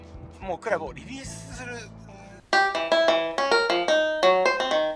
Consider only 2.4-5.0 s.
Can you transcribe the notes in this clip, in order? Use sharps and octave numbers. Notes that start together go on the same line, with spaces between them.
G4
E3
E4
E3
C#4
A#4
F3
D#4
F#3
C5
C4
D#3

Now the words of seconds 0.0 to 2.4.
もうクラブをリリースする